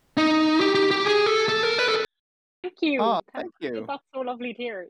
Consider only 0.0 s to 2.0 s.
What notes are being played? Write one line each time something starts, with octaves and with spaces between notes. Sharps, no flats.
D#4
G4
G4
G4
G#4
A4
A4
A#4
B4
A4